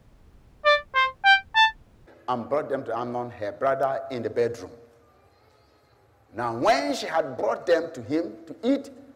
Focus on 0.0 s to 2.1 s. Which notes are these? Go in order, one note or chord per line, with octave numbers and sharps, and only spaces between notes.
D5
C5
G5
A5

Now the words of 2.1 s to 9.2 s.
and brought them to Amnon, her brother, in the bedroom. Now, when she had brought them to him to eat,